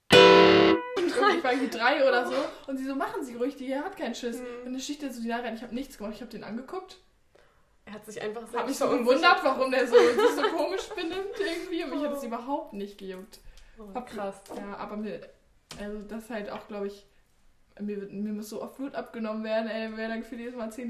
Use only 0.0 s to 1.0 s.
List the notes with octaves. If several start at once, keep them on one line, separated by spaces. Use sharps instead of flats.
E4 G4 A4 B4 D5